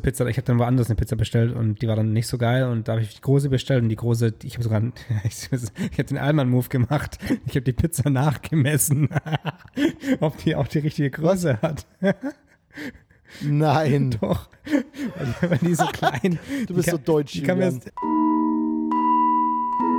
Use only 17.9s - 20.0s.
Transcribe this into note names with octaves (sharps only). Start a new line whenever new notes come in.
B5
A#3 D#4 G4 A#5
B5
B5
B3 E4 G#4 A#5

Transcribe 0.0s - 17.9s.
Pizza, ich habe dann woanders eine Pizza bestellt und die war dann nicht so geil und da habe ich die große bestellt und die große, ich habe sogar, ich, ich habe den Allmann-Move gemacht. Ich habe die Pizza nachgemessen, ob die auch die richtige Größe hat. Nein. Doch. Weil die so klein. Du bist kann, so deutsch. Ich kann mir,